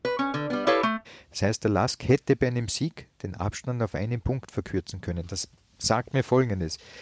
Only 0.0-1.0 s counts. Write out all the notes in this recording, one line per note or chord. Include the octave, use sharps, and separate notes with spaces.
B4
C#4
D3
G3 B3
E4 G4 A4 B4 C#5 F5
A3